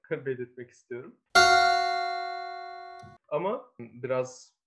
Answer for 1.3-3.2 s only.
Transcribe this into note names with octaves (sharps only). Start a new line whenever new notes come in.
F#4 F5